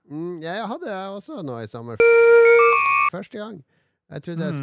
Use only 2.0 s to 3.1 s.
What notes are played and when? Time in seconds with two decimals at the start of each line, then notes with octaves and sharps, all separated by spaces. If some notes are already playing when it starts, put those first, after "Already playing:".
Already playing: A#4 D7
2.45 C#7
2.59 D6
2.73 C#6
2.86 C#6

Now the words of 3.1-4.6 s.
Første gang. Jeg trodde jeg Mm.